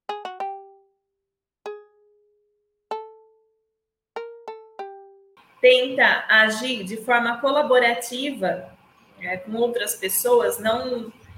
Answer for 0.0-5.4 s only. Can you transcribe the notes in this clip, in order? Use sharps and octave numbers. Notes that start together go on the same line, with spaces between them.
G#4
F#4
G4
G#4
A4
A#4
A4
G4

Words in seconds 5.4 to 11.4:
tenta agir de forma colaborativa é, com outras pessoas, não